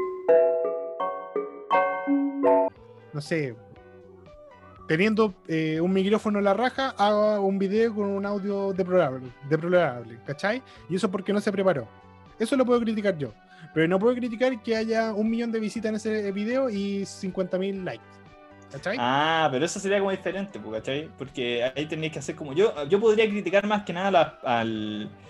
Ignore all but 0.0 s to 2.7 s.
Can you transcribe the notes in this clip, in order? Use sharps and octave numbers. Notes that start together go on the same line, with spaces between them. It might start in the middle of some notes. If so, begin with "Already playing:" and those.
Already playing: F#4
B4 E5 G#5
G#4
C#5 F#5 A#5 C#6
G#4
C#5 F#5 A#5 C#6
C#4
F#4 B4 E5 A5